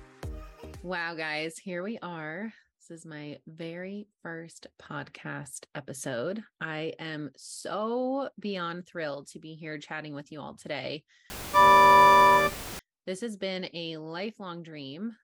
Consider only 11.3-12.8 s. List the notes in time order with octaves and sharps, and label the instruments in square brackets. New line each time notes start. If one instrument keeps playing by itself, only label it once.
[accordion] D#2 D5 D6 [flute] B5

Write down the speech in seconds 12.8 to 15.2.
This has been a lifelong dream.